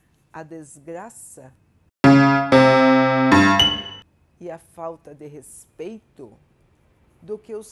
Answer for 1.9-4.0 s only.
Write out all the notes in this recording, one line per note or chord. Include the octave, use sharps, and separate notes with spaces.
C#3
C3
G2
F#7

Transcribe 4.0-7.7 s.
e a falta de respeito do que os